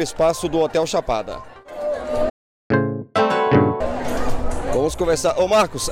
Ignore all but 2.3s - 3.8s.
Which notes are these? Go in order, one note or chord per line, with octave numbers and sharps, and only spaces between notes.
A2 C#3 C5
G3 A3 C4 E5 G5
F#4 B4 C#5
G2 A#2 C#3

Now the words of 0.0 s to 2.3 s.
espaço do Hotel Chapada.